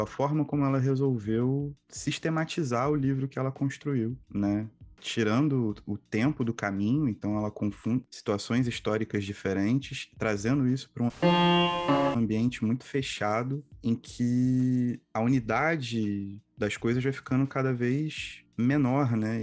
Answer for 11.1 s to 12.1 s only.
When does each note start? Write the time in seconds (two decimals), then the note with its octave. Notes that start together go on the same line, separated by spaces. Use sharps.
11.22 F3
11.88 C#3